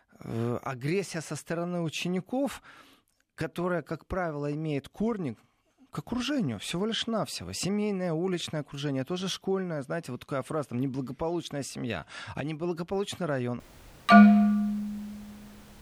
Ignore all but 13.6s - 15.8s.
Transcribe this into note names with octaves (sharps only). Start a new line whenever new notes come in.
G#3 F5 D6